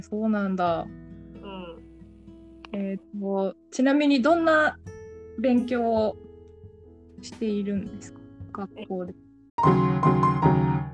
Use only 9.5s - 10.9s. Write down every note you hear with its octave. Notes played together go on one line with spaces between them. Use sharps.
A#5
D#2 C#3 F#3 C6
D#2 C#3 F#3 C6
C6
D#2 C#3 F#3 A#5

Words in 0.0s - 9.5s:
そうなんだ。うん。えっ、とちなみにどんな勉強をしているんですか？学校で。